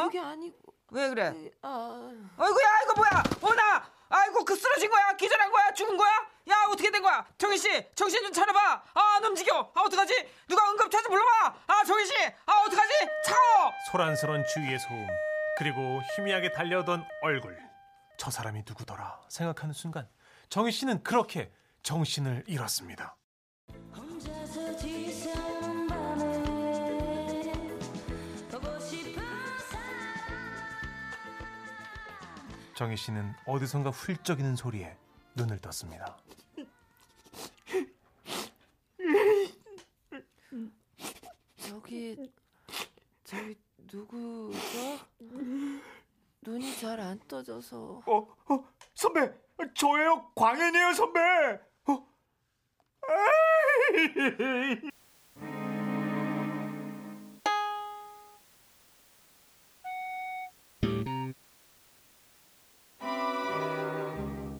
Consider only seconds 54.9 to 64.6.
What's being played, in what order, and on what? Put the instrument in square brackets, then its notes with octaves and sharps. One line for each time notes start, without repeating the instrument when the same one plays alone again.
[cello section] D3 G#3 C4 D#4
[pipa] G#4
[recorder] F#5
[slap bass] D2 A2 G3 [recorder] G4
[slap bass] C3 [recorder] A#5
[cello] C4 [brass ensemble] C#4 F#4 B4 [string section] E5 B5 D6
[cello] D#3 G4
[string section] C#2